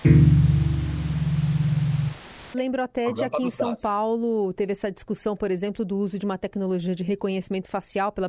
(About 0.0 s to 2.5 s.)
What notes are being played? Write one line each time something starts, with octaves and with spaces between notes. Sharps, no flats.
D2 G2 B2 D3 E3